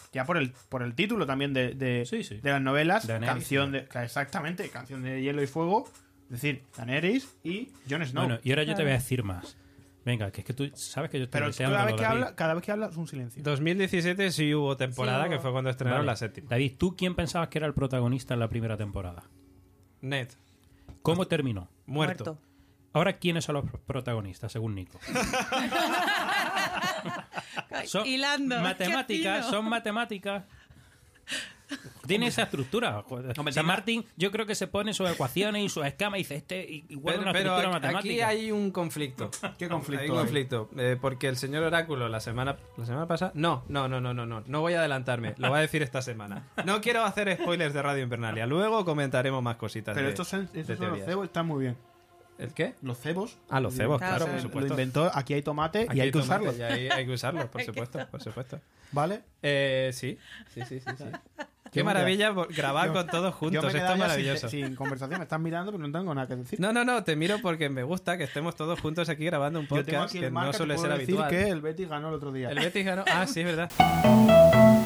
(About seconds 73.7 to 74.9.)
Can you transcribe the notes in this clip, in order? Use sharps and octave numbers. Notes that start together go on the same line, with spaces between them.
E2 F#5
B2 A3 D#5
E2 E5
B2 A3 E5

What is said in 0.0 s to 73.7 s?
ya por el, por el título también de, de, Sí, sí. de las novelas, Daenerys, canción de. Exactamente, canción de hielo y fuego. Es decir, Daenerys y Jon Snow. Bueno, y ahora yo te voy a decir más. Venga, que es que tú sabes que yo estoy Pero deseando cada vez, que habla, cada vez que habla es un silencio. 2017 sí hubo temporada, Sí, que fue cuando estrenaron Vale. la séptima. David, ¿tú quién pensabas que era el protagonista en la primera temporada? Ned, ¿Cómo terminó? muerto. Ahora, ¿quiénes son los protagonistas, según Nico? Son Hilando. matemáticas, son matemáticas. Tiene esa estructura. San Martín, yo creo que se pone sus ecuaciones y sus escamas y dice, este igual Pero, una pero estructura aquí, matemática. aquí hay un conflicto. ¿Qué conflicto Hay un conflicto. eh, porque el señor Oráculo la semana, la semana pasada. No, no, no, no, no, no. No voy a adelantarme. Lo voy a decir esta semana. No quiero hacer spoilers de Radio Invernalia. Luego comentaremos más cositas. Pero de- estos, son- de estos son los cebos, están muy bien. ¿El qué? Los cebos. Ah, los cebos, Claro, por Lo supuesto. inventó, aquí hay tomate Aquí y hay que tomate, usarlo. y hay, hay que usarlo, por supuesto, por supuesto. ¿Vale? Eh, sí, sí, sí, sí. sí. Qué maravilla grabar yo- con todos juntos. Esto es maravilloso. Sin, sin conversación, me están mirando, pero no tengo nada que decir. No, no, no, te miro porque me gusta que estemos todos juntos aquí grabando un Yo tengo podcast que no suele ser decir habitual. que el Betis ganó el otro día. El Betis ganó. Ah, sí, es verdad.